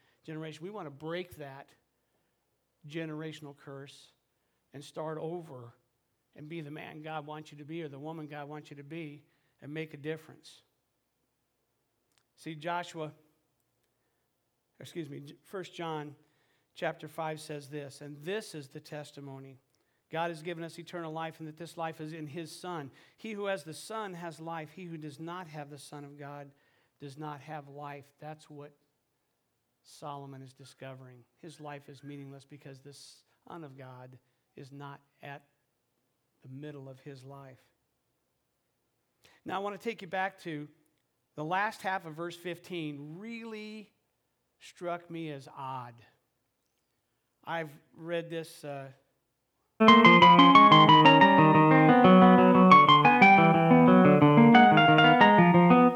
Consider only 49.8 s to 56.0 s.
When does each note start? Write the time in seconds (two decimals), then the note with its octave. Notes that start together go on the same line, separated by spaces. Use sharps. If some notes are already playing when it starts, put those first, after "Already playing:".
Already playing: A3
49.88 A#3 C6
50.05 F3 C6
50.22 F3 B5
50.38 C#4 C6
50.55 G#3 C#6
50.71 D#3 C6
50.88 D#3 B5
51.05 C#4 A#5
51.21 G3 A#5
51.38 D#3
51.55 D#3
51.71 C4
51.89 B3
52.04 F#3
52.22 B3
52.38 F#3
52.55 F#3
52.72 D3 C#6
52.88 D3 C6
53.05 B3 G#5
53.21 G3 G5
53.38 E3
53.54 E3
53.71 B3
53.88 F#3
54.05 D3
54.22 D3
54.37 A#3
54.54 G#3 F#5
54.72 D#3
54.77 F5
54.88 D#3
54.98 F5
55.04 B3
55.21 G#3 A#5
55.38 F3
55.54 F3
55.70 B3